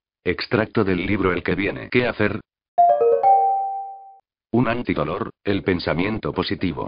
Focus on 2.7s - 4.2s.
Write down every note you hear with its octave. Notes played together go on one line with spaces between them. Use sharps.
F5
D5
A#4
C#5
G5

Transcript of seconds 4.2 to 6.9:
Un antidolor, el pensamiento positivo.